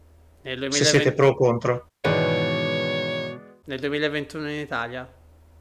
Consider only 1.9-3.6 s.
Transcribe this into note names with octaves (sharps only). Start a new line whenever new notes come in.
G#2 B2 D#3 E3 G#3 B3 C#5 D5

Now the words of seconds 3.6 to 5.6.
Nel 2021 in Italia.